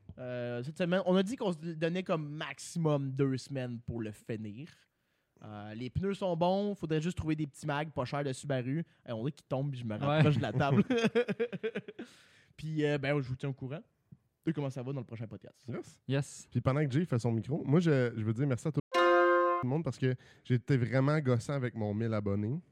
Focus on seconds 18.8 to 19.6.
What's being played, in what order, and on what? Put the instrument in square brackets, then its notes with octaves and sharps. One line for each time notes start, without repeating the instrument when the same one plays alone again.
[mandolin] F4 D#6 [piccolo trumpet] C5